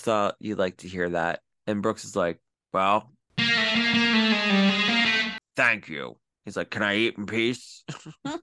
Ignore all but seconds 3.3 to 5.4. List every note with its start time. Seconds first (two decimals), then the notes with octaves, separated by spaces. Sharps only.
3.38 A#3
3.57 A3
3.75 A#3
3.94 A#3
4.13 A3
4.32 G#3
4.50 G3
4.69 G#3
4.88 A#3
5.05 A3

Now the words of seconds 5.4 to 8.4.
thank you. He's like, can I eat in peace?